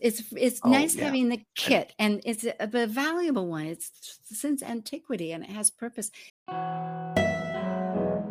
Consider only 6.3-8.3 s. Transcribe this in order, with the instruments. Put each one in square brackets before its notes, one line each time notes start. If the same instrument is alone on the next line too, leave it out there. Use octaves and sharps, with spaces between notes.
[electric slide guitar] E3 F#4
[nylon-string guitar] E5
[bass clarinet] F#3 [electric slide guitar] G#3 F#4
[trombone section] E2 G#3 [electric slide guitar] G#2 B2 D#3